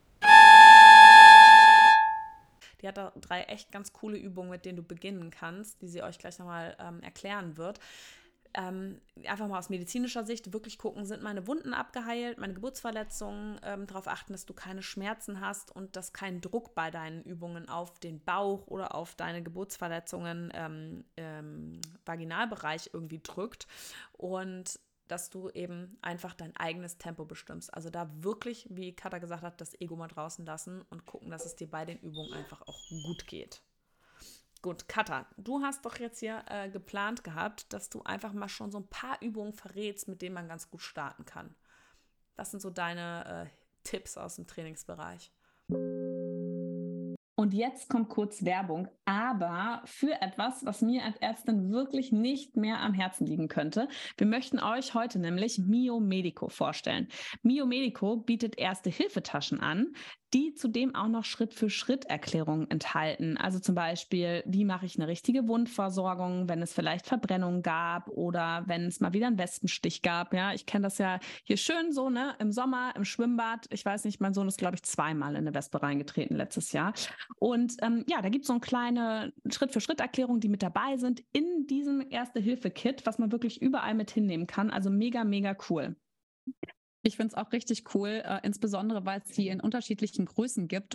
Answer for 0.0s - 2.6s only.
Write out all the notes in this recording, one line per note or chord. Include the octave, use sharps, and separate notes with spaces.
G#5 A5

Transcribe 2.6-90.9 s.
die hat da drei echt ganz coole Übungen, mit denen du beginnen kannst, die sie euch gleich nochmal ähm, erklären wird ähm, einfach mal aus medizinischer Sicht wirklich gucken, sind meine Wunden abgeheilt, meine Geburtsverletzungen, ähm, darauf achten, dass du keine Schmerzen hast und dass kein Druck bei deinen Übungen auf den Bauch oder auf deine Geburtsverletzungen ähm, ähm Vaginalbereich irgendwie drückt und dass du eben einfach dein eigenes Tempo bestimmst. Also da wirklich, wie Katha gesagt hat, das Ego mal draußen lassen und gucken, dass es dir bei den Übungen einfach auch gut geht. Gut, Katha, du hast doch jetzt hier äh, geplant gehabt, dass du einfach mal schon so ein paar Übungen verrätst, mit denen man ganz gut starten kann. Das sind so deine äh, Tipps aus dem Trainingsbereich. Und jetzt kommt kurz Werbung, aber für etwas, was mir als Ärztin wirklich nicht mehr am Herzen liegen könnte. Wir möchten euch heute nämlich Mio Medico vorstellen. Mio Medico bietet erste Hilfetaschen an, die zudem auch noch Schritt-für-Schritt-Erklärungen enthalten. Also zum Beispiel, wie mache ich eine richtige Wundversorgung, wenn es vielleicht Verbrennungen gab oder wenn es mal wieder einen Wespenstich gab. Ja, ich kenne das ja hier schön so, ne, im Sommer, im Schwimmbad. Ich weiß nicht, mein Sohn ist, glaube ich, zweimal in eine Wespe reingetreten letztes Jahr. Und ähm, ja, da gibt es so eine kleine Schritt-für-Schritt-Erklärung, die mit dabei sind in diesem Erste-Hilfe-Kit, was man wirklich überall mit hinnehmen kann. Also mega, mega cool. Ich finde es auch richtig cool, äh, insbesondere weil es die in unterschiedlichen Größen gibt.